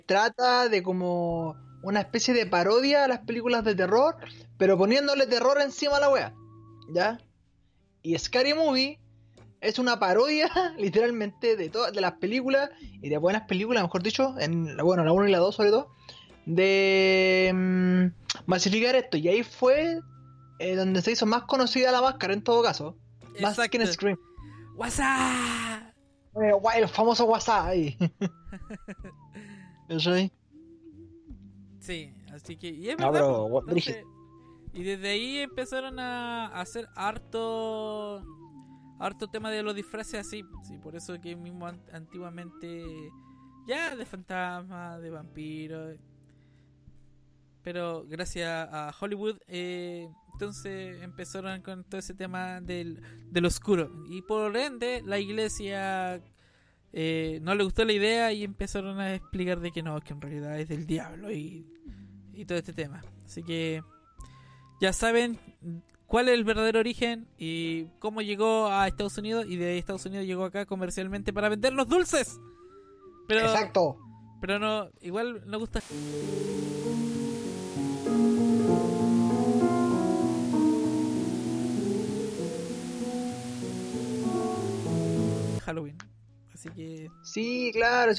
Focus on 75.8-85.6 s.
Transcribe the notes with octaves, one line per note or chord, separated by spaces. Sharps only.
D3 A4
A4
G3 G#4
A#4
D3 A4
A#3 A#4
C#3
F#3
C#3
A#3 G#4
A#2 A#4
A4
G#4
F3 A4
A#2
B3 G#4
B2 F4
F#3 E4
B2
A3 D#4
B2 D#4
F#3 E4
B2 E4
F4
G#3 G4
A4
C#3
A#4
F3 B4
B3
B3
B2
F#3 A#4
B2 A4
A3 F#4
F4
F#4
A2 G4
E3 G#4
A2